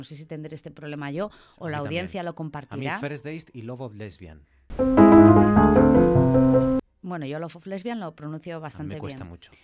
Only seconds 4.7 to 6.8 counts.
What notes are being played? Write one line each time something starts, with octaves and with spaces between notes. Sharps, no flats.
C4
G#3 E4
E4
G#2
F4
G#3 G#4
D2 G#4
D2 C4
F3 B4
C3
C4
C4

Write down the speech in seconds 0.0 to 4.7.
No sé si tendré este problema yo o la audiencia también. lo A mí compartirá. First Date y Love of Lesbian.